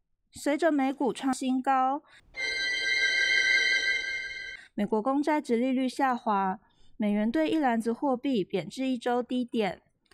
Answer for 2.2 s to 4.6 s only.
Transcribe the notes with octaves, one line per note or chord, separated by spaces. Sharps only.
G6 B6 C7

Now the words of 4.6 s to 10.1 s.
美国公债殖利率下滑，美元兑一篮子货币贬至一周低点。